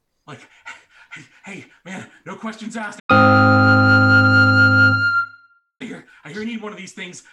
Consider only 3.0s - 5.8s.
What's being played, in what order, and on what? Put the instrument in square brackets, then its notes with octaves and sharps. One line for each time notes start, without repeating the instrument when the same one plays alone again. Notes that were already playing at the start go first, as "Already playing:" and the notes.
[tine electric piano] G#2 C4 D#6 [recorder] F6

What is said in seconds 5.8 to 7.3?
I hear, I hear you need one of these things.